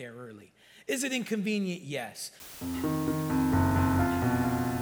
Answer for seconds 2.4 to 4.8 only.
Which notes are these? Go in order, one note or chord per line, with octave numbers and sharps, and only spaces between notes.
F2
D#3
D#3
F2
F#1
F2
F4
B2
F4